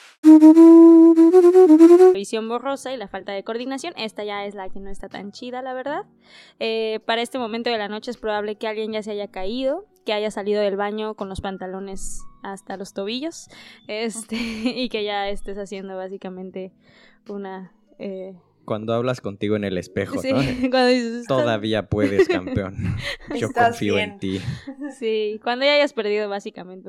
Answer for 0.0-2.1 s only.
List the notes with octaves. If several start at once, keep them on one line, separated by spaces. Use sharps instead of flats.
D#4
D#4
E4
E4
F#4
F4
F#4
D#4
E4
F4
F#4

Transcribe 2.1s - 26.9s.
visión borrosa y la falta de coordinación. Esta ya es la que no está tan chida, la verdad. Eh, para este momento de la noche es probable que alguien ya se haya caído, que haya salido del baño con los pantalones hasta los tobillos, este, y que ya estés haciendo básicamente una... Eh, Cuando hablas contigo en el espejo, sí, ¿no? cuando dices, Todavía puedes, campeón. Yo confío bien. en ti. Sí, cuando ya hayas perdido básicamente